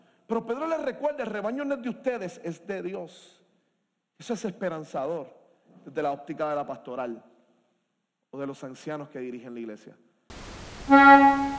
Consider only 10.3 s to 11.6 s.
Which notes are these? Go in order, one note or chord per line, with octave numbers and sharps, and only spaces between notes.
C#4